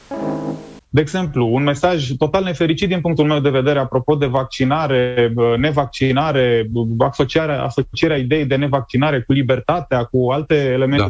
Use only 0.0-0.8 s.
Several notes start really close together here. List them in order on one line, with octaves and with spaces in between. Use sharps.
C#4 E4 G#3 C4 D#3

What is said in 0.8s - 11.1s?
De exemplu, un mesaj total nefericit din punctul meu de vedere apropo de vaccinare, uh, nevaccinare, asocierea, asocierea ideii de nevaccinare cu libertatea, cu alte elemente da.